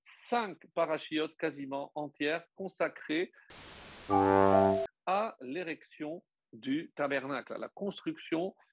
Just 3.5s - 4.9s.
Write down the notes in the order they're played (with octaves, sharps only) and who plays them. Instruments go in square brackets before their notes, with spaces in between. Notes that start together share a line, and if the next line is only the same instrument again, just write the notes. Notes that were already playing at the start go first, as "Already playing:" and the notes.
[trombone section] G2 [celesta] G5 G#5 D6
[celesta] G4 E5 F5